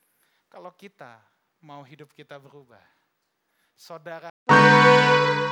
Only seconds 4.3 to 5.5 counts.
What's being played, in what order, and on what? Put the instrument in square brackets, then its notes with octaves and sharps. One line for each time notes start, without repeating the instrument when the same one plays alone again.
[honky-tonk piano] D3 G#3 [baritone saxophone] B3 [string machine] B4 [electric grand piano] A#5 C#6 G6